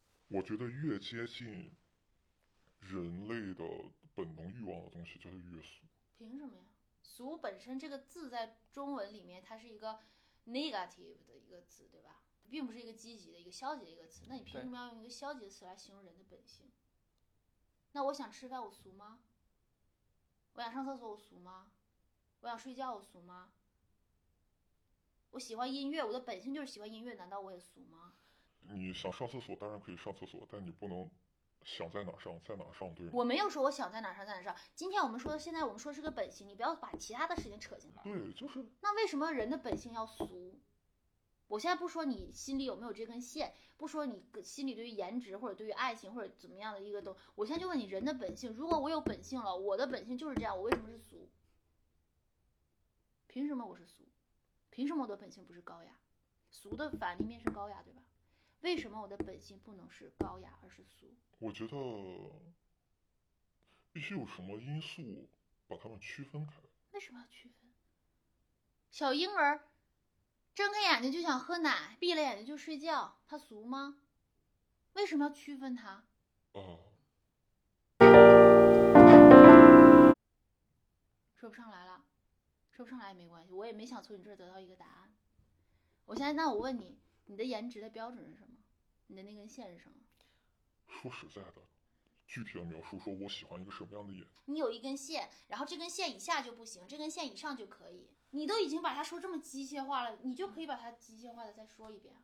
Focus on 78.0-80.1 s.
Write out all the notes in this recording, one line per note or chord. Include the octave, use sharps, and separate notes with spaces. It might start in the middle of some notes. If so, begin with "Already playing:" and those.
Already playing: A#1 A#2 F3 G4 A#4
A#4 D5
C2 A#2 F3 D4 F4
D4
C4
E4
D4